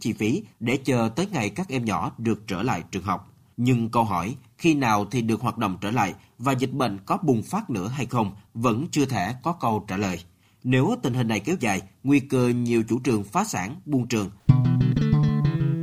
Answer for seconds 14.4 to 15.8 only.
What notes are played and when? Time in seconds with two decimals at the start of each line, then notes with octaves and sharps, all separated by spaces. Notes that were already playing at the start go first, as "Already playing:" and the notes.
14.49 B2 D3
14.64 B2 E3
14.80 D3 F#3
14.96 D3 B3
15.01 A3
15.12 D3
15.23 D3 A3
15.44 C#3 E3
15.60 C#3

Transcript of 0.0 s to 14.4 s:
chi phí để chờ tới ngày các em nhỏ được trở lại trường học. Nhưng câu hỏi khi nào thì được hoạt động trở lại và dịch bệnh có bùng phát nữa hay không vẫn chưa thể có câu trả lời. Nếu tình hình này kéo dài, nguy cơ nhiều chủ trường phá sản, buông trường